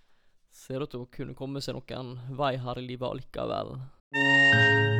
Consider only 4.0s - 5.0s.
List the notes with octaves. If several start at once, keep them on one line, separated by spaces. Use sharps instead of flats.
C#3 A#5
A2 G6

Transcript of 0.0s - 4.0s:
Ser ut til å kunne komme seg noen vei her i livet allikevel.